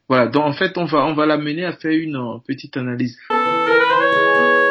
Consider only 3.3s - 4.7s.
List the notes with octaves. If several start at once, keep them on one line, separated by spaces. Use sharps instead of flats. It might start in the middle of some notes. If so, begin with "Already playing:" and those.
Already playing: B3 C#4 A4
E3
E3 A#4
B4
E3 C5
C#5
G#3
B3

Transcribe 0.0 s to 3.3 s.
Voilà. Donc en fait on va on va l'amener à faire une euh, petite analyse.